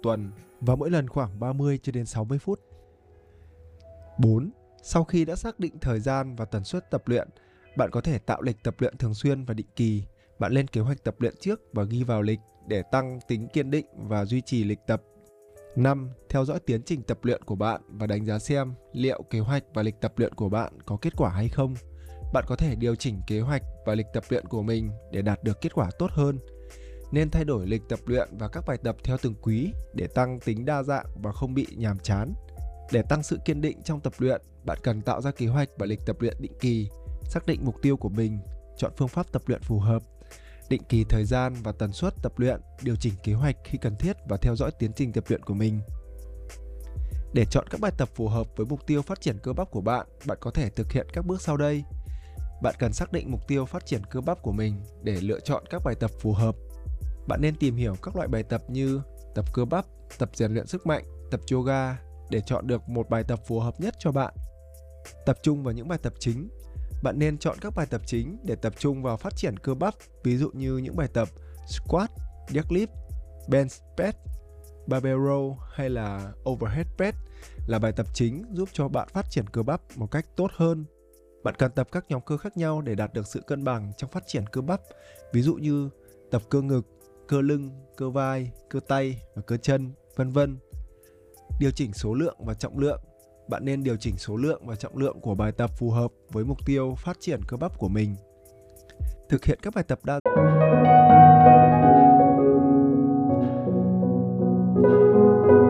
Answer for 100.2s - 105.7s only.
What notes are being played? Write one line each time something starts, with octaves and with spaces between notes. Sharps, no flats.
B4
D#3 C#5
D#5
B3
F#5
D#3 F#5
F#5
B3 D#5
G#5
C#3 F#5
F#5
B3 C#5
G#4
C#3
B3
B2 C#5
F#3 B3
B2 B4
F#3 B3
B2 G#4
B4
G#4
G#3 B3
G#4
B2 B4